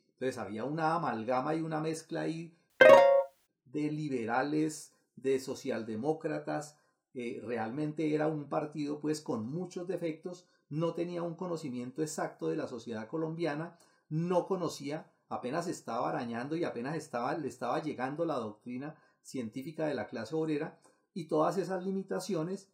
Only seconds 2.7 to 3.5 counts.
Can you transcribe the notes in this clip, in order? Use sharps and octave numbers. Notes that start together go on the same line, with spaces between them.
C5 C#5 D#5 F5 A#5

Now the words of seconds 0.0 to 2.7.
Entonces había una amalgama y una mezcla ahí